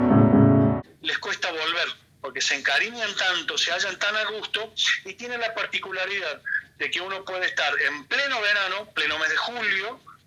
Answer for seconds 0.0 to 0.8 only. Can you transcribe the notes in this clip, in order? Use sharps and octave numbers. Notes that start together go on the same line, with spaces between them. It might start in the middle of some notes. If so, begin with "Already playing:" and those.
Already playing: E1 E2 B2 A3 C#4
A2 C#3
A2 C#3